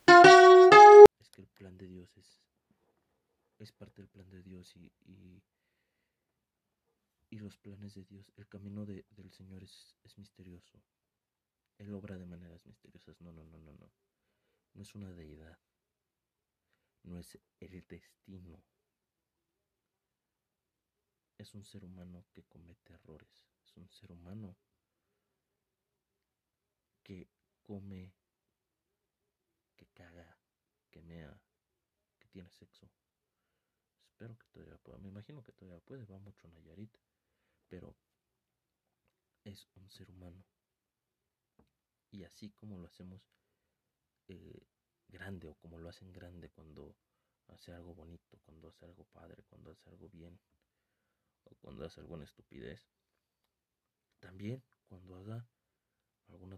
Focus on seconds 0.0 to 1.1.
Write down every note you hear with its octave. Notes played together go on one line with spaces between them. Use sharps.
F4
F#4
G#4